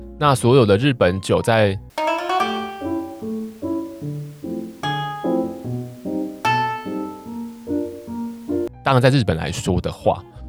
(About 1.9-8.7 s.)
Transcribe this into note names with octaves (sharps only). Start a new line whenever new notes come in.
D#4
E4
F4
F#4
A3 G4
C#4 E4
A3
C#4 E4
D3
F3 A3 C4 E4
D3 G#4
F3 A3 C4 E4
B2
G3 C4 D#4
B2 A4
G3 C4 D#4
A#3
D4 F4 A#4
A#3
D4 F4 A#4